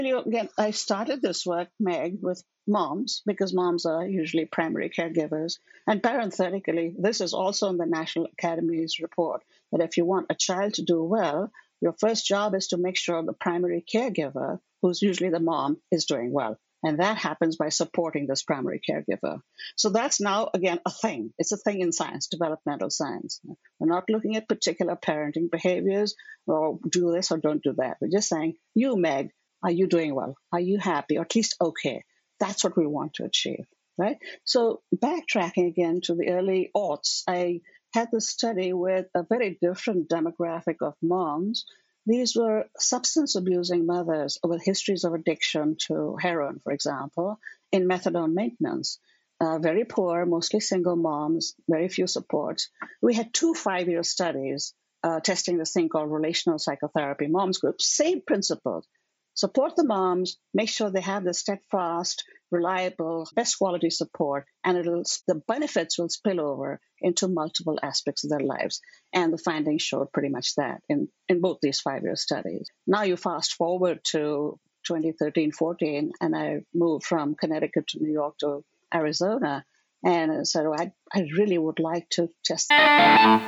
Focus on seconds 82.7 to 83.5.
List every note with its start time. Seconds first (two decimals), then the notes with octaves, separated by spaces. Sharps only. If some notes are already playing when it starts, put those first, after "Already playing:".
Already playing: D4
82.78 D#5
82.98 A2 F5
83.17 A5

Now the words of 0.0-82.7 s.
you again, I started this work, Meg, with moms because moms are usually primary caregivers. And parenthetically, this is also in the National Academy's report that if you want a child to do well, your first job is to make sure the primary caregiver, who's usually the mom, is doing well. And that happens by supporting this primary caregiver. So that's now, again, a thing. It's a thing in science, developmental science. We're not looking at particular parenting behaviors or do this or don't do that. We're just saying, you, Meg, are you doing well? Are you happy or at least okay? That's what we want to achieve, right? So backtracking again to the early aughts, I had this study with a very different demographic of moms these were substance abusing mothers with histories of addiction to heroin, for example, in methadone maintenance. Uh, very poor, mostly single moms, very few supports. We had two five year studies uh, testing this thing called relational psychotherapy moms group, same principles. Support the moms, make sure they have the steadfast, reliable, best quality support, and it'll the benefits will spill over into multiple aspects of their lives. And the findings showed pretty much that in, in both these five-year studies. Now you fast forward to 2013, 14, and I moved from Connecticut to New York to Arizona. And so I, I really would like to test